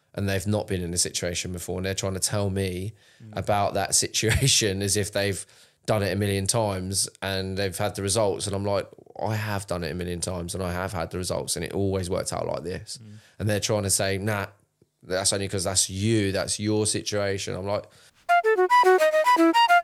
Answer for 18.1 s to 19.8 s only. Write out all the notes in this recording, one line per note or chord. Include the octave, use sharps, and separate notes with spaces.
F5
A4
F#4
B5
F#4
D#5
D#5
B5
E4
A#5
F5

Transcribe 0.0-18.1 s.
and they've not been in a situation before and they're trying to tell me mm. about that situation as if they've done it a million times and they've had the results and I'm like I have done it a million times and I have had the results and it always worked out like this mm. and they're trying to say nah that's only because that's you that's your situation I'm like